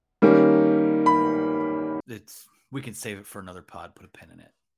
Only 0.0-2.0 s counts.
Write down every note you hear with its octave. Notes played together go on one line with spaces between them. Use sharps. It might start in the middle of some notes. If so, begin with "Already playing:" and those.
D#3 G3 A#3 C#4
B5